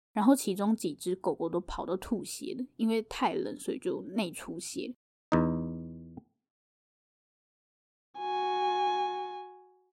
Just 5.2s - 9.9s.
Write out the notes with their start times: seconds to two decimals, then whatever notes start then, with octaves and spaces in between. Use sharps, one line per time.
5.32 E2 D#4
8.19 F#4 G#5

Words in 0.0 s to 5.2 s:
然后其中几只狗狗都跑到吐血了，因为太冷，所以就内出血